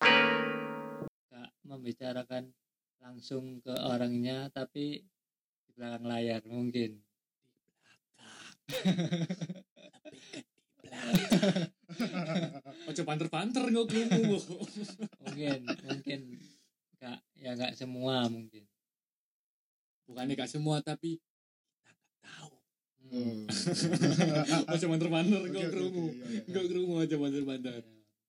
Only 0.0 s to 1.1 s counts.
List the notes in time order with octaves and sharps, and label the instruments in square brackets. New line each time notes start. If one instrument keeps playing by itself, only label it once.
[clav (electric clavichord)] D#3 A3 A#3 C#4 A#4 B4